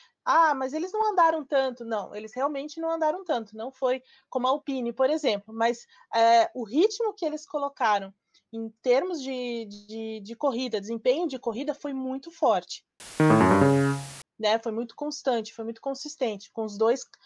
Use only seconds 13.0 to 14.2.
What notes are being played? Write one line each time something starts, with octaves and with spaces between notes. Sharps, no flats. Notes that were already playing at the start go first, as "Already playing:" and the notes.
D#3
A2
F#2
G2
C#3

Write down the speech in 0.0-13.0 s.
ah, mas eles não andaram tanto. Não, eles realmente não andaram tanto. Não foi como a Alpine, por exemplo. Mas é, o ritmo que eles colocaram em termos de, de, de, corrida, desempenho de corrida, foi muito forte.